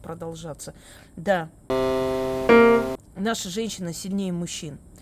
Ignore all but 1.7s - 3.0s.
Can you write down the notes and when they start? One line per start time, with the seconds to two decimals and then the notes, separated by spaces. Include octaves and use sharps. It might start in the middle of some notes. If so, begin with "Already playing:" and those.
Already playing: C3
2.49 C3 A#3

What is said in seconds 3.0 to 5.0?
наша женщина сильнее мужчин.